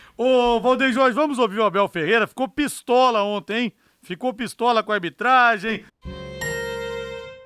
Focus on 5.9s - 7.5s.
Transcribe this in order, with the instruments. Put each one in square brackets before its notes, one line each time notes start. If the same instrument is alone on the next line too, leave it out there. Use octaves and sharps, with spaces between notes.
[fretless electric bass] C#2 F#3 [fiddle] C5
[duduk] A#4 [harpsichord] A#5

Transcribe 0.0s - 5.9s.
Ô, Valdeir Jorge, vamos ouvir o Abel Ferreira. Ficou pistola ontem, hein? Ficou pistola com a arbitragem.